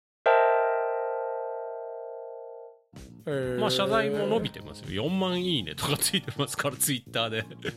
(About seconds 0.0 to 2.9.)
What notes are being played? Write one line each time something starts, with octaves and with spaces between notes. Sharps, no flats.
A#4 C5 D#5 E5 G5 A5